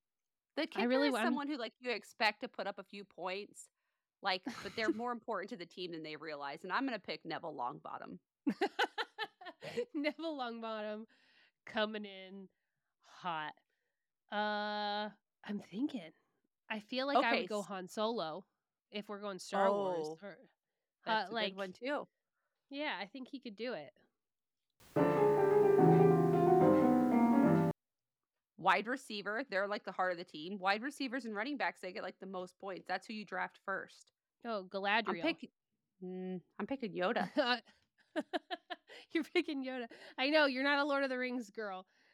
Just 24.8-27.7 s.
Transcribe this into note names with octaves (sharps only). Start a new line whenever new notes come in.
F2 D3 D4
G#4
G4
G#4
G4
E2 C#3 E3 F#4
G4
G4
F4
F4
F#4
G2 D#3 C4
B3
A#3
C#4
G2 E3 D4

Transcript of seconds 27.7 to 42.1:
Wide receiver, they're like the heart of the team. Wide receivers and running backs, they get like the most points. That's who you draft first. Oh, Galadriel. I'm, pick- Mm, I'm picking Yoda. you're picking Yoda. I know you're not a Lord of the Rings girl.